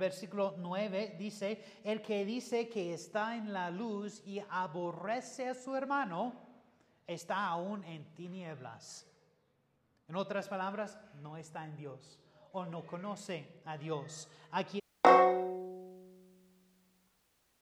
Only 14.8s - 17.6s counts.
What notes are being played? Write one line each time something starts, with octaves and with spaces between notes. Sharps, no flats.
F#3 F#4 C5